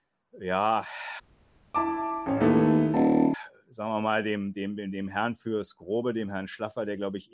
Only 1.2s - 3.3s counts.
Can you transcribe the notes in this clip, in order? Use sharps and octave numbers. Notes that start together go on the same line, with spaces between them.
E4 A5 D6
A1 C#4
D#2 A3 B3 E4
D#1 A5